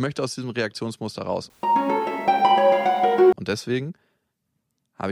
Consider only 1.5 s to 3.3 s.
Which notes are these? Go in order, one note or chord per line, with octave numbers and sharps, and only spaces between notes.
A#5
C#4
A4
E5
G5
B5
C#5
F5
F#5
A#4
F#4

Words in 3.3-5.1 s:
Und deswegen habe